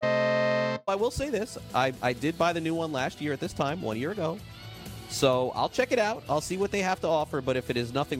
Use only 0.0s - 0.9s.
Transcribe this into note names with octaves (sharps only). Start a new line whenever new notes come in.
C3 A3 C5 D#5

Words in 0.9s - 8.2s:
I will say this, I, I did buy the new one last year at this time, one year ago. So I'll check it out. I'll see what they have to offer. But if it is nothing